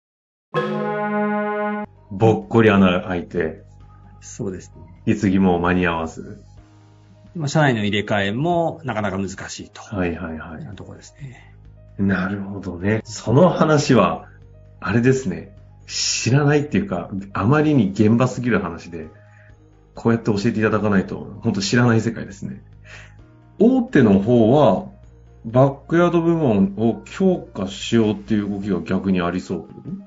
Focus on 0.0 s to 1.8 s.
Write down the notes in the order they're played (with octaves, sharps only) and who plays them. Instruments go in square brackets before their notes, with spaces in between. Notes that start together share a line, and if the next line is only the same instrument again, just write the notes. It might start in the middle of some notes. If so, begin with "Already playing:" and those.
[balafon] D#3 F#4 B4 [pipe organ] G#3